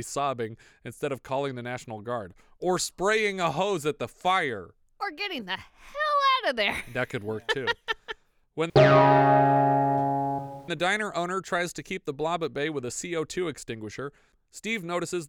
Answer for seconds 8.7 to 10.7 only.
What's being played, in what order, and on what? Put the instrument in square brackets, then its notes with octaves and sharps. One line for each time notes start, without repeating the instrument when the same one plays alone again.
[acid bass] C#3 [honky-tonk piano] G4 D#5 E5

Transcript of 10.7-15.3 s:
the diner owner tries to keep the blob at bay with a CO2 extinguisher, Steve notices